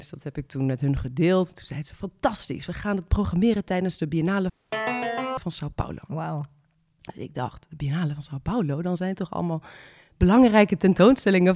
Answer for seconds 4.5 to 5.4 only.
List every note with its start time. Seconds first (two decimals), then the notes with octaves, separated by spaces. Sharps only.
4.72 A3
4.87 B3
5.02 A#3
5.17 C4